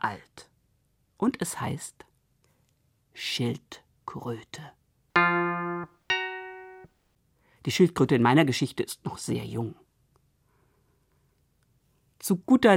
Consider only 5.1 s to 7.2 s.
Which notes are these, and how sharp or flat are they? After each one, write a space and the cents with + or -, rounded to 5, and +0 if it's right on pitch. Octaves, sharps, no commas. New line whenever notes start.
F3 -15 F4 +0
F#4 +20 A#5 +0